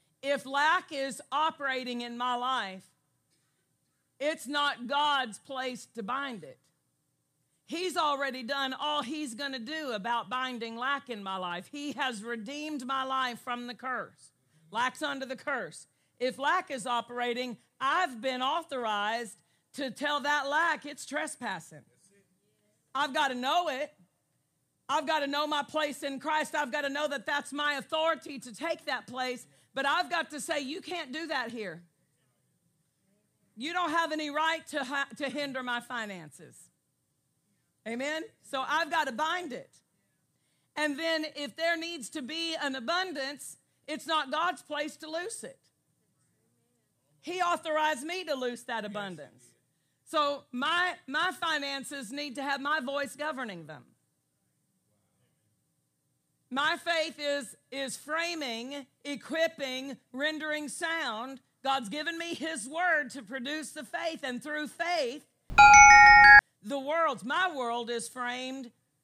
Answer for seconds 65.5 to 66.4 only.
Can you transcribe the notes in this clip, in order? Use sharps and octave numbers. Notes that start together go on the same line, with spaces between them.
G#5 F6 D#7
C#7
A#6
A#6
G#6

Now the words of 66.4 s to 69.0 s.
the world's, my world is framed